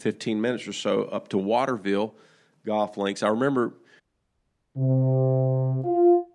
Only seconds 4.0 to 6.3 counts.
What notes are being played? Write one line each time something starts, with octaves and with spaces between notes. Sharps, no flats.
C3
F4